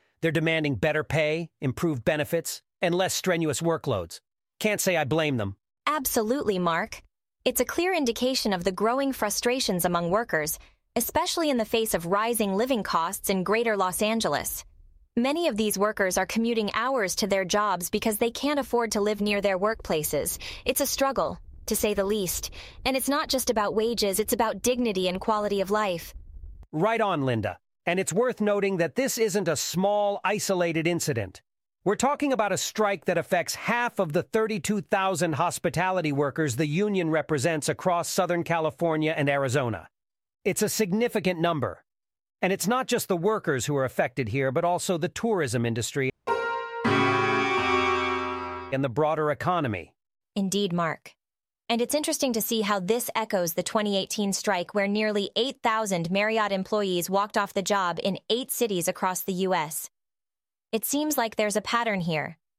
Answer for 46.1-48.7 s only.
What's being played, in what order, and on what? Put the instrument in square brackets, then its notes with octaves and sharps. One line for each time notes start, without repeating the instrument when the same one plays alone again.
[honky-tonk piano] A#4 C5
[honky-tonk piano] A2 C#3 B6 [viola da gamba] F#4 G4
[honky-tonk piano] F2